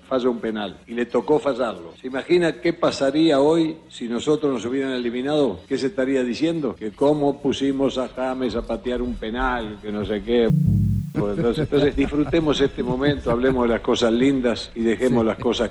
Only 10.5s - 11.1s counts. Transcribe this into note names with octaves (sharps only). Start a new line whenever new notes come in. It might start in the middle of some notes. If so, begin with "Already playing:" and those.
Already playing: D3 F3
A#1 G#2